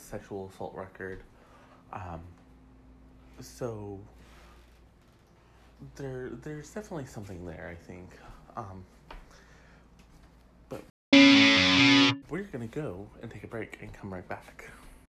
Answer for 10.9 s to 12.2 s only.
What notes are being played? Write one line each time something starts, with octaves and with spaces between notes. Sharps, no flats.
B2 C#4
A2
F#2
B2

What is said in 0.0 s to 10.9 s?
sexual assault record. Um, so there, there's definitely something there. I think. Um, but